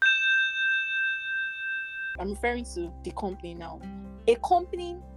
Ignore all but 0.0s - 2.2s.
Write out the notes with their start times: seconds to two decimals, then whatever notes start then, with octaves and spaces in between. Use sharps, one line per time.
0.02 G6 E7